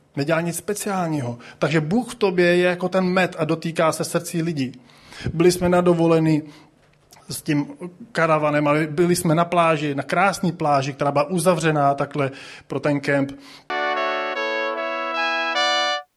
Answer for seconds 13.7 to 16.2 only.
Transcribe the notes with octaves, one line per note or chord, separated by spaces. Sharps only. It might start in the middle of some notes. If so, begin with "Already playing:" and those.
Already playing: A3 D4 F#4 D5 F#5
C#5 E5
B3 E4 A4 C#5
C#5 E5
E5 G#5
D5 F#5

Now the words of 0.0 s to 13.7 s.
Nedělá nic speciálního. Takže Bůh v tobě je jako ten med a dotýká se srdcí lidí. Byli jsme na dovolený s tím karavanem, ale byli jsme na pláži, na krásné pláži, která byla uzavřená takhle pro ten kemp.